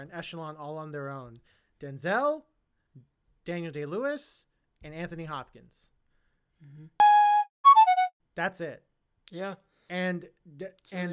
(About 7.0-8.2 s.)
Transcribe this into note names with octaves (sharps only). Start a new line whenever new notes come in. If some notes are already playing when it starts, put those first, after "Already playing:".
Already playing: G#5
C#6
A5
F#5
F#5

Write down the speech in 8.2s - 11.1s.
That's it. Yeah. And d- and